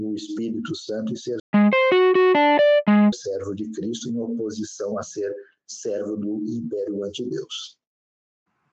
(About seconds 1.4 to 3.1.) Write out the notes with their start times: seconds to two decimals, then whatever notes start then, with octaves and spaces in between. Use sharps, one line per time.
1.54 G#3
1.73 C5
1.92 F#4
2.15 F#4
2.35 D4
2.59 D5
2.88 G#3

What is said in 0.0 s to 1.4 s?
o Espírito Santo e ser